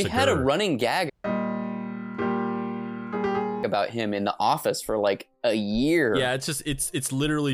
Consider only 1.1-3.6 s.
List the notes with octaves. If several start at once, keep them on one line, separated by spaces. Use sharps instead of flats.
A#2 G3 D#5
A#2 G3 G4
A#2 G3 G#4
G4
G#4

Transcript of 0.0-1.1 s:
we had a running gag